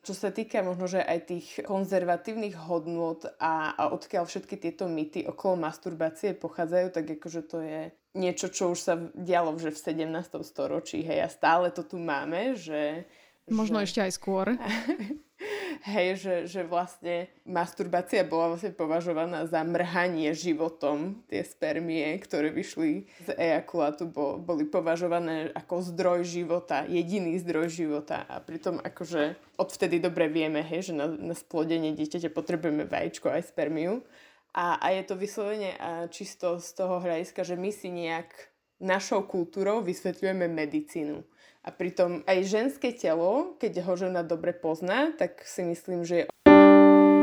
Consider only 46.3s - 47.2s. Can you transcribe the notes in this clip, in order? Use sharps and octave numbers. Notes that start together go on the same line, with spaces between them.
G3 D4